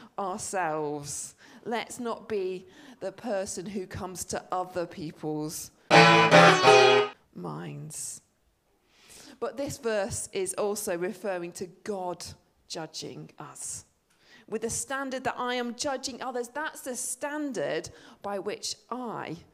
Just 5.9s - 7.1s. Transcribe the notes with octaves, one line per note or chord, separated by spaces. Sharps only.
A2 D3 E3
E2 C3 D4
F#4
B2 G#4